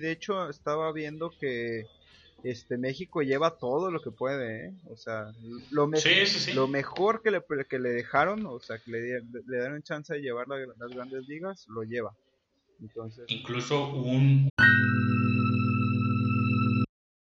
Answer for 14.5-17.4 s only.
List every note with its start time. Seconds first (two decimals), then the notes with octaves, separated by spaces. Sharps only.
14.58 G#2 B2 E6 F#6 G6 A#6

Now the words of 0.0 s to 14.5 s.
de hecho estaba viendo que este México lleva todo lo que puede, ¿eh? o sea, lo, lo mejor que le, que le dejaron, o sea, que le, le dieron chance de llevar las grandes ligas, lo lleva. Entonces... Incluso un,